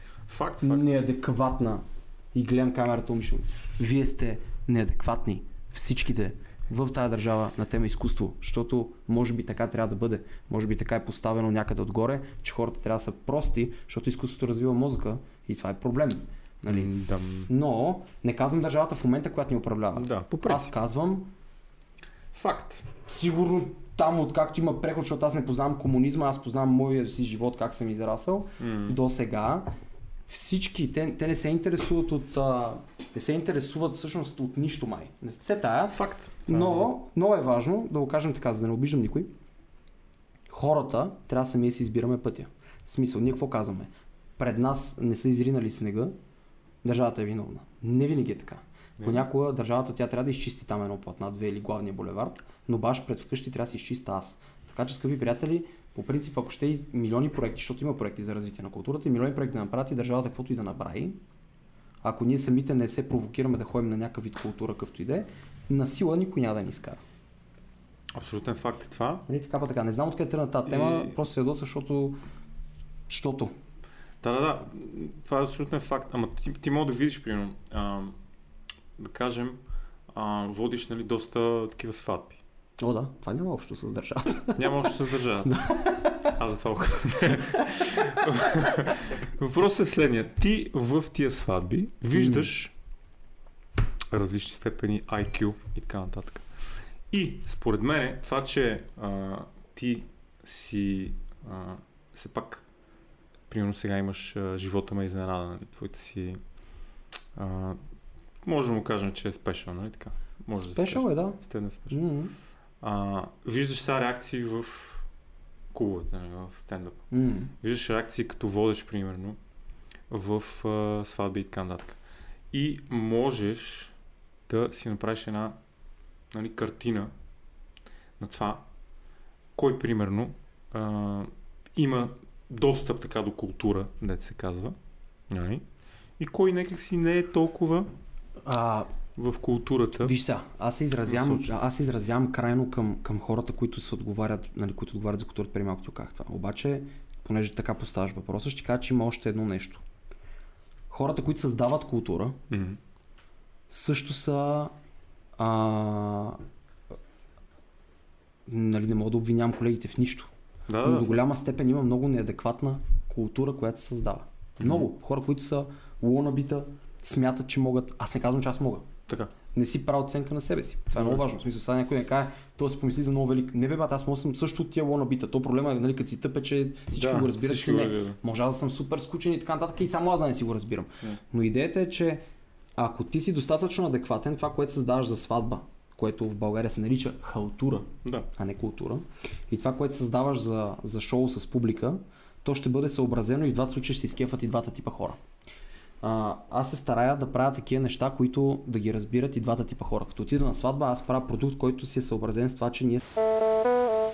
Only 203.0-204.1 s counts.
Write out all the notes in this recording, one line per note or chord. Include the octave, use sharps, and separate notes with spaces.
A3
A3
B3
A3